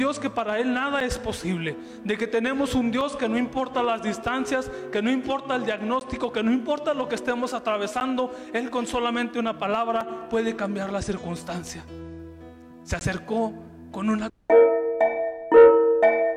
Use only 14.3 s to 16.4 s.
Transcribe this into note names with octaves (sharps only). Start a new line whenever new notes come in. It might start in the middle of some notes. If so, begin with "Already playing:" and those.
E4 A#4 C#5 E5 G#5
E5 G#5
E4 A#4 C#5
E5 G#5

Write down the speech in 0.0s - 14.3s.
Dios que para Él nada es posible, de que tenemos un Dios que no importa las distancias, que no importa el diagnóstico, que no importa lo que estemos atravesando, Él con solamente una palabra puede cambiar la circunstancia. Se acercó con una